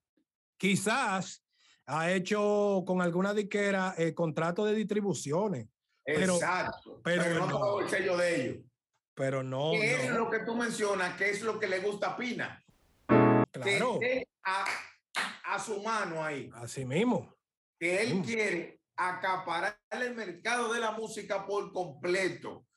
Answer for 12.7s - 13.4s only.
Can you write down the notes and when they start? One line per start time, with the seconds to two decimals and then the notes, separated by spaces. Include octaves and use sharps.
13.09 B2 G#3 C#4 E4 A4